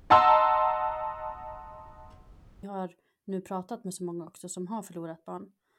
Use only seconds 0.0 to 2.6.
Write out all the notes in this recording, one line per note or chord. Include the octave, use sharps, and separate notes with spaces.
D#5 F#5 A5 A#5 C6 E6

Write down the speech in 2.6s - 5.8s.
har nu pratat med så många också som har förlorat barn